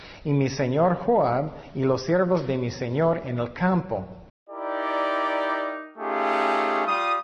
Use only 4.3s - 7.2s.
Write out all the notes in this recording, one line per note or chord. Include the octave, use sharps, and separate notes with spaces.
D#4 E4 G4 A#4 D5
A3 C#4 D#4 F4 G4 G#4
G3 F4 D#6